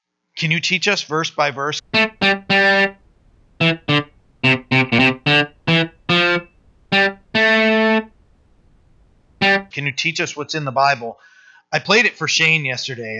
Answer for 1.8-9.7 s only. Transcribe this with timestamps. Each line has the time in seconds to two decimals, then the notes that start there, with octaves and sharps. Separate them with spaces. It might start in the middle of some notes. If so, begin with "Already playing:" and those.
1.94 A3
2.22 G3
2.50 G3
3.61 E3
3.89 D3
4.44 C3
4.72 C3
4.93 A#2
4.99 C3
5.27 D3
5.68 E3
6.10 F3
6.92 G3
7.35 A3
9.42 G3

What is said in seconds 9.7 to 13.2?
Can you teach us what's in the Bible? I played it for Shane yesterday.